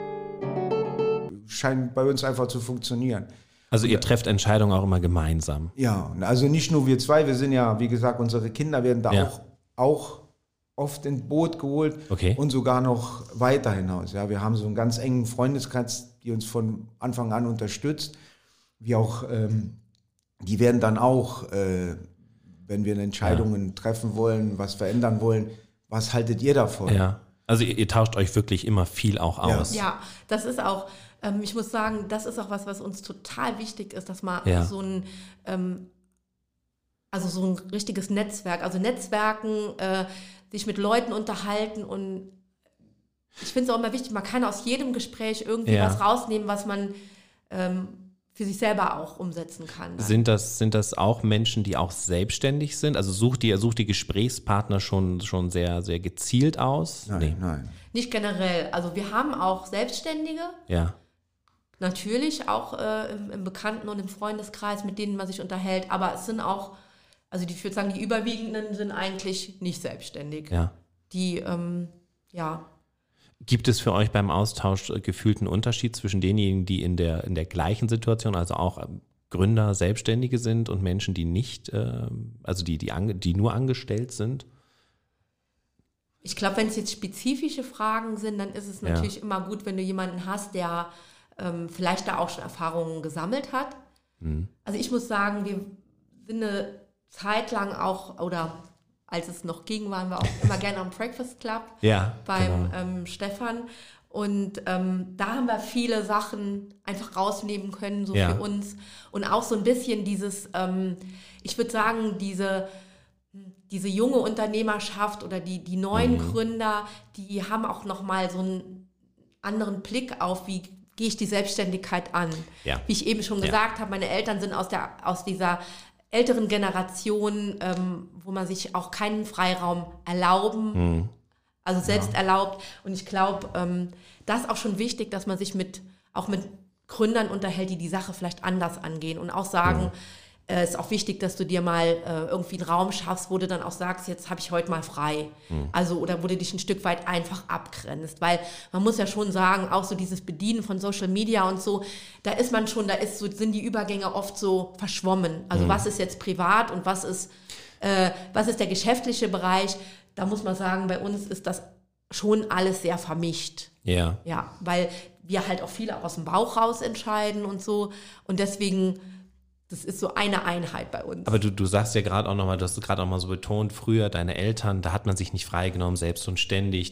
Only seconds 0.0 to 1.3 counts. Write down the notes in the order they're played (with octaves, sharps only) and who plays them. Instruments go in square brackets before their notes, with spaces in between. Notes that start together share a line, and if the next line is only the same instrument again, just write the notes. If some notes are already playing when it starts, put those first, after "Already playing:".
Already playing: [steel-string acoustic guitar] D2 D3 G3 G#4
D2 C#3 F#3 G4
F#4
A4
G#4
A4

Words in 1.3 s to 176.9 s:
scheint bei uns einfach zu funktionieren. also ihr trefft Entscheidungen auch immer gemeinsam. Ja, also nicht nur wir zwei, wir sind ja, wie gesagt, unsere Kinder werden da Ja. auch, auch oft ins Boot geholt Okay. und sogar noch weiter hinaus. Ja, wir haben so einen ganz engen Freundeskreis, die uns von Anfang an unterstützt. Wie auch, ähm, die werden dann auch, äh, wenn wir Entscheidungen treffen wollen, was verändern wollen, was haltet ihr davon? Ja. Also ihr, ihr tauscht euch wirklich immer viel auch Ja. aus. Ja, das ist auch, ähm, ich muss sagen, das ist auch was, was uns total wichtig ist, dass man Ja. so ein, ähm, also so ein richtiges Netzwerk, also Netzwerken, äh, sich mit Leuten unterhalten und ich finde es auch immer wichtig, man kann aus jedem Gespräch irgendwie Ja. was rausnehmen, was man ähm, für sich selber auch umsetzen kann. dann. Sind das, sind das auch Menschen, die auch selbstständig sind? Also sucht ihr, sucht die Gesprächspartner schon, schon sehr, sehr gezielt aus? Nein, nein. Nicht generell, also wir haben auch Selbstständige, Ja. Natürlich auch äh, im, im Bekannten- und im Freundeskreis, mit denen man sich unterhält, aber es sind auch, also die, ich würde sagen, die überwiegenden sind eigentlich nicht selbstständig. Ja. Die, ähm, ja, Gibt es für euch beim Austausch äh, gefühlten Unterschied zwischen denjenigen, die in der, in der gleichen Situation, also auch ähm, Gründer, Selbstständige sind und Menschen, die nicht, äh, also die, die, die nur angestellt sind? ich glaube, wenn es jetzt spezifische Fragen sind, dann ist es Ja. natürlich immer gut, wenn du jemanden hast, der ähm, vielleicht da auch schon Erfahrungen gesammelt hat. Mhm. Also ich muss sagen, wir sind eine Zeit lang auch, oder als es noch ging, waren wir auch immer gerne am Breakfast Club. Ja, beim genau. ähm, Stefan. Und ähm, da haben wir viele Sachen einfach rausnehmen können, so Ja. für uns. Und auch so ein bisschen dieses, ähm, ich würde sagen, diese, diese junge Unternehmerschaft oder die, die neuen Mhm. Gründer, die haben auch nochmal so einen anderen Blick auf, wie gehe ich die Selbstständigkeit an. Ja. Wie ich eben schon Ja. gesagt habe, meine Eltern sind aus, der, aus dieser älteren Generation, ähm, wo man sich auch keinen Freiraum erlauben Mhm. also selbst erlaubt. Und ich glaube, ähm, das ist auch schon wichtig, dass man sich mit auch mit Gründern unterhält, die die Sache vielleicht anders angehen und auch sagen, äh, ist auch wichtig, dass du dir mal äh, irgendwie einen Raum schaffst, wo du dann auch sagst, jetzt habe ich heute mal frei. Also oder wo du dich ein Stück weit einfach abgrenzt, weil man muss ja schon sagen, auch so dieses Bedienen von Social Media und so, da ist man schon, da ist so sind die Übergänge oft so verschwommen. Also was ist jetzt privat und was ist äh, was ist der geschäftliche Bereich? Da muss man sagen, bei uns ist das schon alles sehr vermischt. Ja. Ja, weil wir halt auch viele auch aus dem Bauch raus entscheiden und so. Und deswegen, das ist so eine Einheit bei uns. Aber du, du sagst ja gerade auch nochmal, du hast gerade auch mal so betont, früher deine Eltern, da hat man sich nicht freigenommen, selbst und ständig.